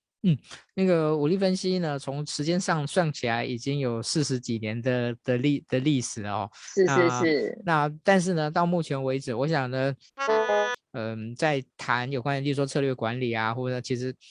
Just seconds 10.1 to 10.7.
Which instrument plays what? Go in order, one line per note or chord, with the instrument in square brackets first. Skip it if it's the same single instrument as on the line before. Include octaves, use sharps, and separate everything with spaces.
[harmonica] C#4
[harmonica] D3 B3 [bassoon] A3
[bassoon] G#3